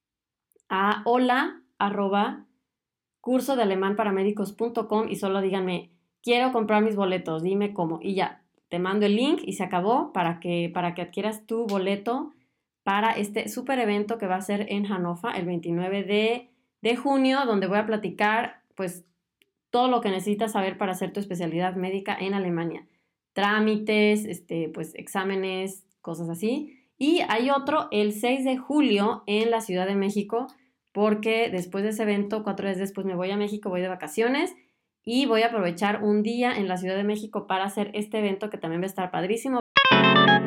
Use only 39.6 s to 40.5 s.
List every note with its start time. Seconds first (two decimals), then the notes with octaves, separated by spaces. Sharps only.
39.77 C#5
39.85 C5
39.91 C#3 F#3 A3 C4 B4
40.04 C5
40.16 D5
40.28 G#5